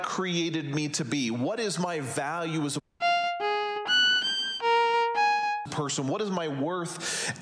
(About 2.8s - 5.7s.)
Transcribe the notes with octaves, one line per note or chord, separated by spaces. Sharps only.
F5
G#4
F#6
G6
A#4
G#5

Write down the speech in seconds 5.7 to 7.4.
person? What is my worth